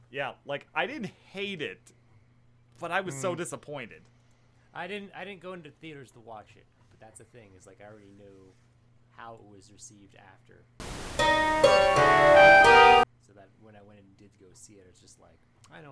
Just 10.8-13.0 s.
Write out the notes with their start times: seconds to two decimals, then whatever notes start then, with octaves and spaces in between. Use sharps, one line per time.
11.19 D#4
11.64 G3 C#5
11.96 D3 E4 F#4 G#4
12.35 G5
12.64 B3 G4 A#4 D#6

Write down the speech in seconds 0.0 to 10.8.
yeah, like I didn't hate it, but I was so mm. disappointed. I didn't I didn't go into theaters to watch it, but that's the thing is like I already knew how it was received after,